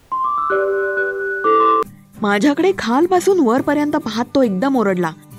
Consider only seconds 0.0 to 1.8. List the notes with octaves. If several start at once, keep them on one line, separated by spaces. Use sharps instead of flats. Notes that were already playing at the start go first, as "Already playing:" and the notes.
C6
D6
E6
G4 B4 D5 F#6
G4 B4 D5 F#6
E4 A4 C5 D6
C6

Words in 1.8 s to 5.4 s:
माझ्याकडे खालपासून वरपर्यंत पाहत तो एकदम ओरडला